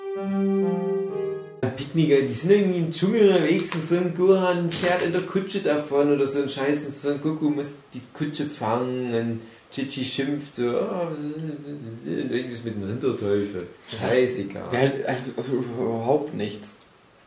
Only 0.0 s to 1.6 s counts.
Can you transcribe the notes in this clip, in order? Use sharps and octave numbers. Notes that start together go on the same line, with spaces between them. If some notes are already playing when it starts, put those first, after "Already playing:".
Already playing: G4
G3
F3
D#3 G#4